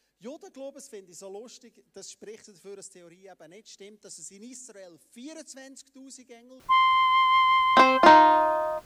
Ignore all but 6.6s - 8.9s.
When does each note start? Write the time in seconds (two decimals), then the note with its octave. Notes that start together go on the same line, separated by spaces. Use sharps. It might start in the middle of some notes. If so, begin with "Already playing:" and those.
6.69 C6
7.77 C4 C5
8.03 D#4 F4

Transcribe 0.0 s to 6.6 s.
Juden glauben, das finde ich so lustig, das spricht dafür, dass die Theorie eben nicht stimmt, dass es in Israel 24.000 Engel